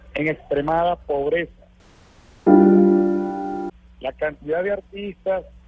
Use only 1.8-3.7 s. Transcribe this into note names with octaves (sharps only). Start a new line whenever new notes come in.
G3 D4 F4